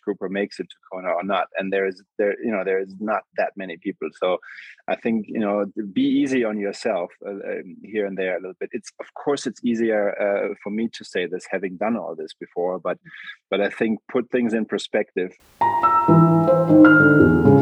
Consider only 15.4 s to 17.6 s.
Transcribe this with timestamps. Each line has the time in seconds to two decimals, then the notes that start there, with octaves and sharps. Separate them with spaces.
15.61 A#5
15.83 E6
16.08 E3
16.47 C5
16.69 D#3
16.85 F6
17.00 D3
17.20 E2
17.45 C#3